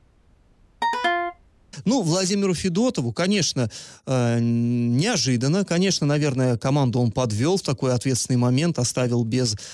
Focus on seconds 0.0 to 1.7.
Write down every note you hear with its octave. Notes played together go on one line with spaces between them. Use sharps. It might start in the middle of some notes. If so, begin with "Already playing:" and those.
A#5
B4
F4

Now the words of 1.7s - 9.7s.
Ну, Владимиру Федотову, конечно, э, неожиданно. Конечно, наверное, команду он подвел в такой ответственный момент, оставил без